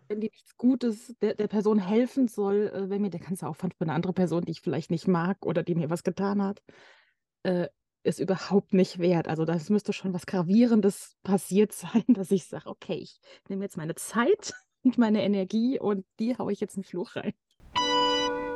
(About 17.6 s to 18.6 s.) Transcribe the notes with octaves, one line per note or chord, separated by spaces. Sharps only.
D4 B4 B5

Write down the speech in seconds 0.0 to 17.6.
wenn die nichts Gutes der, der Person helfen soll, äh, wenn mir der ganze Aufwand für eine andere Person, die ich vielleicht nicht mag oder die mir was getan hat, äh, ist überhaupt nicht wert. Also das müsste schon was Gravierendes passiert sein, dass ich sage, okay, ich nehme jetzt meine Zeit und meine Energie und die haue ich jetzt einen Fluch rein.